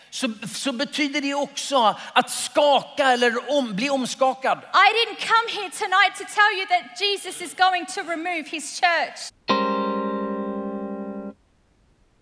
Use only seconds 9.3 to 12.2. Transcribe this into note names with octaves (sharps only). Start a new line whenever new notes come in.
G3 G#3 C#4 A#4 C5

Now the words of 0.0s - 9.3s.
så, så betyder det också att skaka eller om, bli omskakad. I didn't come here tonight to tell you that Jesus is going to remove his church.